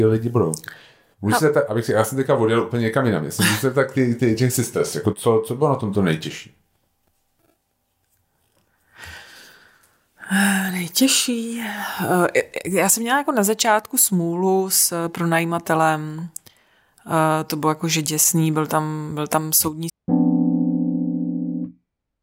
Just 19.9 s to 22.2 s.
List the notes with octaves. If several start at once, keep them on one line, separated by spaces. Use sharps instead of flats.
F3 B3 C4 D4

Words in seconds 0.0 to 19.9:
lidi budou. Můžu se tak, abych si, já jsem teďka odjel úplně někam jinam, jestli můžu se tak ty, ty těch sisters, jako co, co bylo na tom to nejtěžší? Nejtěžší. Já jsem měla jako na začátku smůlu s pronajímatelem. To bylo jako že děsný, byl tam, byl tam soudní